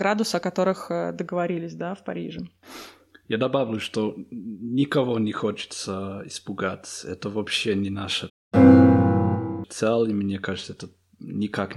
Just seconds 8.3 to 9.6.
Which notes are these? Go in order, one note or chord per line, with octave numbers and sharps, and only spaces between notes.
G2 A#2 E3 F#3 C4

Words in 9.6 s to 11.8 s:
цель, и мне кажется, это никак